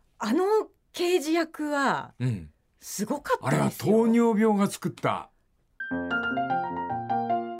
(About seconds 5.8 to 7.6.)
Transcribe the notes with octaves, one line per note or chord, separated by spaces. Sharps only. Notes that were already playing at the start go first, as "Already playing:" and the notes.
Already playing: G6
F2
A#3 F6
F6
C3
F5
F3 G5
A#5
F2
A#5
A#2 G5
A#3 G5
F4 F5